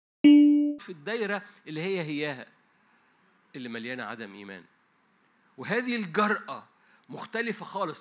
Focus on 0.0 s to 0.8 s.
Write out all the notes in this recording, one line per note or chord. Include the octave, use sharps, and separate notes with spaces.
D4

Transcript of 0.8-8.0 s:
في الدايرة اللي هي هياها اللي مليانة عدم إيمان. وهذه الجرأة مختلفة خالص.